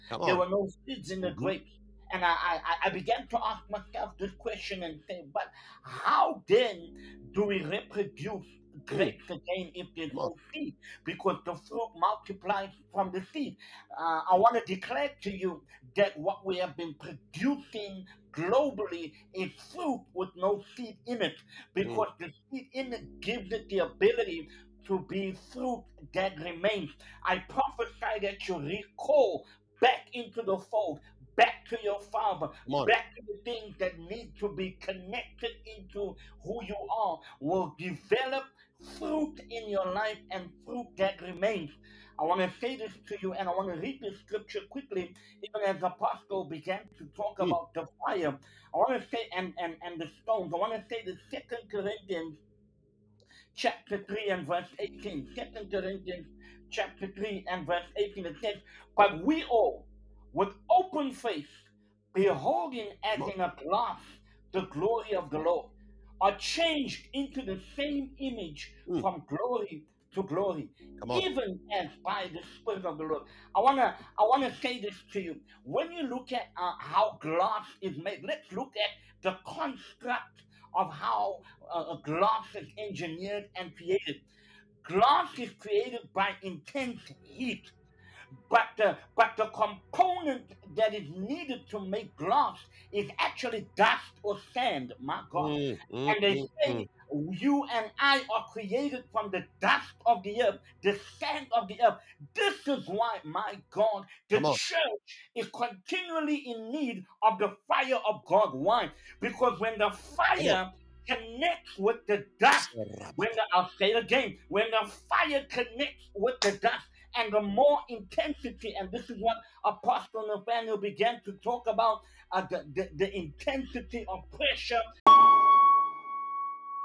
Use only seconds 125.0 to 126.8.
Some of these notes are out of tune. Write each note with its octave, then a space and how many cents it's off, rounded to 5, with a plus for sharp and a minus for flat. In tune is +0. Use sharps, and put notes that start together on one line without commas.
C#6 +10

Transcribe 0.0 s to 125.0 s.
Come There on. were no seeds in the Mhm. grapes. And I, I, I began to ask myself this question and say, but how then do we reproduce Mm. grapes again if there's no seed? Because the fruit multiplies from the seed. Uh, I want to declare to you that what we have been producing globally is fruit with no seed in it. Mm. Because the seed in it gives it the ability to be fruit that remains. I prophesy that you recall back into the fold, back to your father, Come on. back to the things that need to be connected into who you are, will develop fruit in your life and fruit that remains. I want to say this to you and I want to read this scripture quickly, even as the Apostle began to talk Mm. about the fire. I want to say, and, and, and the stones, I want to say the second Corinthians chapter 3 and verse 18. Second Corinthians chapter 3 and verse 18. It says, But we all, with open face, beholding as in a glass the glory of the Lord, are changed into the same image Mm. from glory to glory, even as by the Spirit of the Lord. I wanna, I wanna say this to you. When you look at uh, how glass is made, let's look at the construct of how uh, a glass is engineered and created. Glass is created by intense heat, but the but the component that is needed to make glass is actually dust or sand. My God. Mm, mm, And they mm, say mm. you and I are created from the dust of the earth, the sand of the earth. This is why, my God, the church is continually in need of the fire of God. Why? Because when the fire connects with the dust, when the, I'll say it again, when the fire connects with the dust, and the more intensity, and this is what Apostle Nathaniel began to talk about uh, the, the, the intensity of pressure